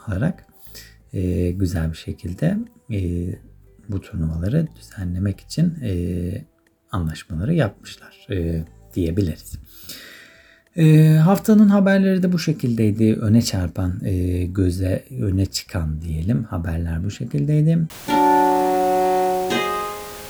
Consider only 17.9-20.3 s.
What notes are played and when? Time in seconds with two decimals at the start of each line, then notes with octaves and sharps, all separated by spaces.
18.08 F#3 D4 A#4
19.50 G#4 C5 D#5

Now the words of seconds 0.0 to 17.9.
alarak e, güzel bir şekilde e, bu turnuvaları düzenlemek için e, anlaşmaları yapmışlar e, diyebiliriz. E, haftanın haberleri de bu şekildeydi. Öne çarpan, e, göze öne çıkan diyelim haberler bu şekildeydi.